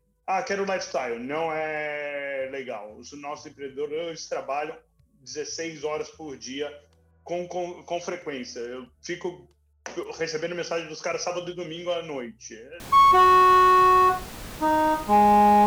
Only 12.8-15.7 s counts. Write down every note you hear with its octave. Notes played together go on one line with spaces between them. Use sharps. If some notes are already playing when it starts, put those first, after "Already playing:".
C#6
F#4
D#4
G#3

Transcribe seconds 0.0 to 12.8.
Ah, quero lifestyle. Não é legal. Os nossos empreendedores trabalham 16 horas por dia com, com, com frequência. Eu fico recebendo mensagem dos caras sábado e domingo à noite.